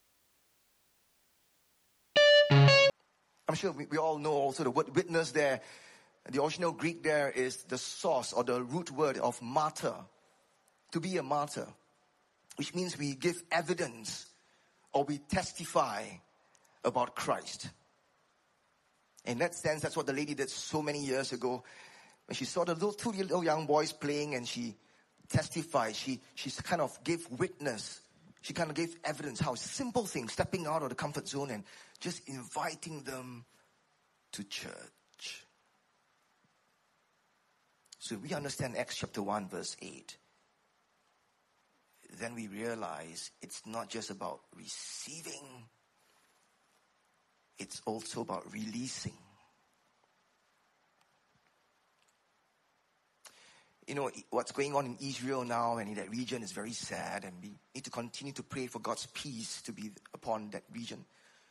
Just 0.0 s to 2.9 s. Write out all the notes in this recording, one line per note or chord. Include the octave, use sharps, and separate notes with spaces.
D5
C#3
C#5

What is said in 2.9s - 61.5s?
I'm sure we, we all know also the word witness there. The original Greek there is the source or the root word of martyr. To be a martyr, which means we give evidence or we testify about Christ. In that sense, that's what the lady did so many years ago when she saw the little two little young boys playing and she testified. She, she kind of gave witness. She kind of gave evidence how simple things, stepping out of the comfort zone and just inviting them to church. So we understand Acts chapter 1 verse 8. Then we realize it's not just about receiving, it's also about releasing. You know, what's going on in Israel now and in that region is very sad, and we need to continue to pray for God's peace to be upon that region.